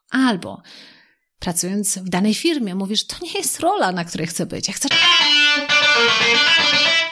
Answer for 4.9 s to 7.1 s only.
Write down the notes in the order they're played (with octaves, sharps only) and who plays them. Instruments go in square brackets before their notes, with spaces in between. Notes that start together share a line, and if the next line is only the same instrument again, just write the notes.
[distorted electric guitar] E4
F4
E4
D4
D4
D4
A#3
A3
A#3
D4
E4
D4
D4
E4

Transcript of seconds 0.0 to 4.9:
Albo pracując w danej firmie mówisz, to nie jest rola, na której chcę być, ja chcę